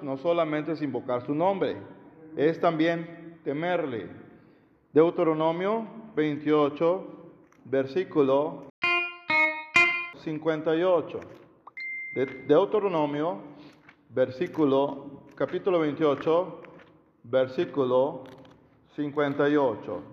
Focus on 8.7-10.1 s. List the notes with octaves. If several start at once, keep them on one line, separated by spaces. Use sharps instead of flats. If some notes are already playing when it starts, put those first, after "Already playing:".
F4
D#4
F4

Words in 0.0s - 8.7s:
no solamente es invocar su nombre, es también temerle. Deuteronomio 28, versículo